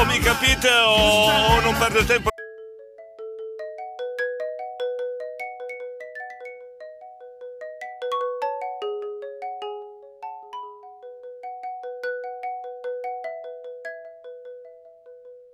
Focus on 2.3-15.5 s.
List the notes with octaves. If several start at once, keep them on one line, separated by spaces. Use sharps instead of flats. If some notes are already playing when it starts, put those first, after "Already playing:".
Already playing: E5
A4 G#6
A4
C#5
E5
A4
A4
D#5
F#5
B4
B4 G#6
D#5
F#5
B4
B4
D#5
F#5 C#7
B4
C#7
B4
D#5 B6
F#5 A6
B6
B4 C#7
B4
D#5
F#5
B4
B4
D#5
F#5 B6
B4
C#6
B4
C#5 A5
F#5
G#4
G#4
C#5
F#5
G#4 G#5
G#4
C#5
F#5 A5
G#4
B5
G#4
F#5
B4
B4
F#5
F#5
B4
B4 F#6
F#5
F#5
B4
B4
F#5
E5
B4
B4
E5 G#6
E5
B4
B4
E5
E5
B4
B4